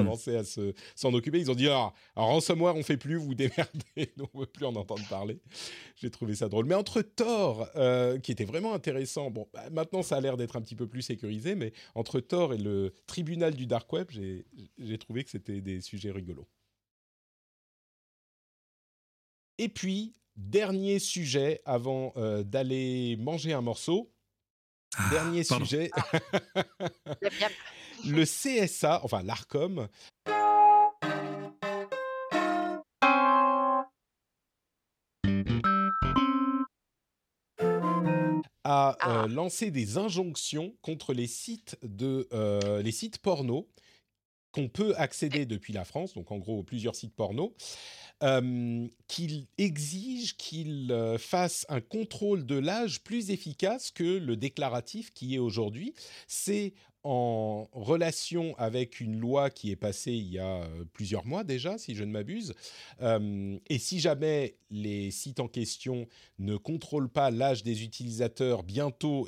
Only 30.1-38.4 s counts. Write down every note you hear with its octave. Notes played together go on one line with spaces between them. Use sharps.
G#2 G#4
D3 G3
G3
C5
G3 D#4 F4
C4 C#4 C5
G2 G3
D2 G2 A#2
G3 E6 G6
F1 C3
C4 C#4 C6
F3 B3 A4 F5
D#4 E4 C6
D#3 C5 A#5 D#7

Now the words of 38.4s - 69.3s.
a euh, ah. lancé des injonctions contre les sites de euh, les sites porno qu'on peut accéder depuis la France, donc en gros plusieurs sites porno, euh, qu'il exige qu'ils fassent un contrôle de l'âge plus efficace que le déclaratif qui est aujourd'hui. C'est en relation avec une loi qui est passée il y a euh, plusieurs mois déjà, si je ne m'abuse. Euh, et si jamais les sites en question ne contrôlent pas l'âge des utilisateurs, bientôt,